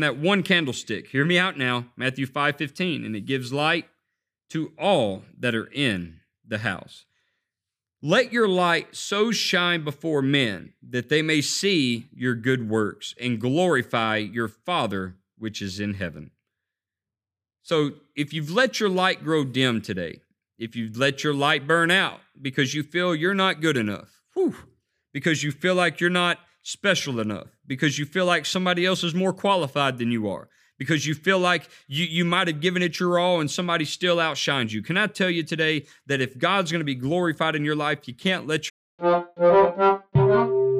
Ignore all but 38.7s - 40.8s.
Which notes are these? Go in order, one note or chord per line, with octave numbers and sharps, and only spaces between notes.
F3
F3
G3
F3
G3
C3 G3
G#3
A#3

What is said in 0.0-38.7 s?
that one candlestick. Hear me out now, Matthew 5 15. And it gives light to all that are in the house. Let your light so shine before men that they may see your good works and glorify your Father which is in heaven. So, if you've let your light grow dim today, if you let your light burn out because you feel you're not good enough, whew, because you feel like you're not special enough, because you feel like somebody else is more qualified than you are, because you feel like you, you might have given it your all and somebody still outshines you. Can I tell you today that if God's going to be glorified in your life, you can't let